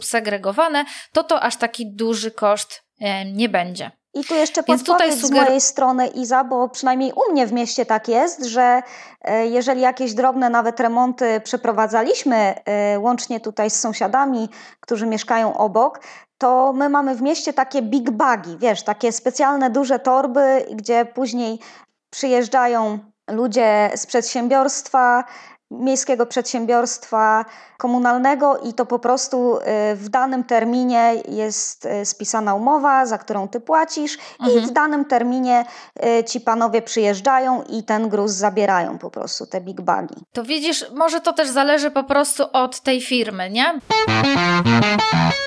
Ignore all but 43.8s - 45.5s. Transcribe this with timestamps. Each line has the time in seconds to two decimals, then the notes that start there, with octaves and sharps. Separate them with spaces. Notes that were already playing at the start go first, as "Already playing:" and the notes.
43.91 A4
44.08 A2
44.23 C#4
44.36 F3
44.65 A#2
44.82 G#3
44.99 A4
45.13 E2
45.30 C#5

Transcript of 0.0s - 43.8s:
segregowane, to to aż taki duży koszt nie będzie. I tu jeszcze podpowiedź suger... z mojej strony, Iza, bo przynajmniej u mnie w mieście tak jest, że e, jeżeli jakieś drobne nawet remonty przeprowadzaliśmy, e, łącznie tutaj z sąsiadami, którzy mieszkają obok, to my mamy w mieście takie big bagi, wiesz, takie specjalne duże torby, gdzie później przyjeżdżają ludzie z przedsiębiorstwa, miejskiego przedsiębiorstwa komunalnego i to po prostu y, w danym terminie jest y, spisana umowa, za którą ty płacisz mhm. i w danym terminie y, ci panowie przyjeżdżają i ten gruz zabierają po prostu, te big bagi. To widzisz, może to też zależy po prostu od tej firmy, nie?